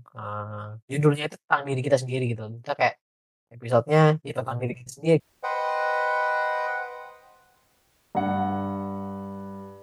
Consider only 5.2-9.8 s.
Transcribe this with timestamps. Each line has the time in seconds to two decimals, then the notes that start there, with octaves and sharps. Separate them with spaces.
5.43 B4 C5 D#5 F#5 G5
8.15 G2 F#5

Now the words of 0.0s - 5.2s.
eh, judulnya itu tentang diri kita sendiri gitu. Kita kayak episodenya ya tentang diri kita sendiri.